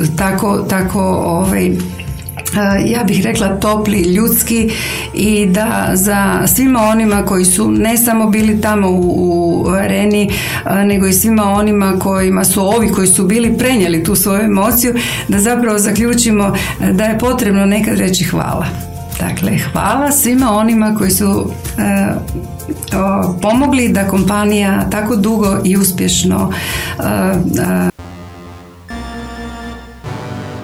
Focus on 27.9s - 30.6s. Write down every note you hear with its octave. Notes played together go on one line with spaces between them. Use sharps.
F2
B1 A#3 A6
G2 B2 D3